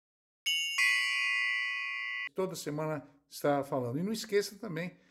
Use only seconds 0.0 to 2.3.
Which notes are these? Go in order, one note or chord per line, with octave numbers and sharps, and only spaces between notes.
C#7 F7 F#7
C#6 B6 C7 D7 D#7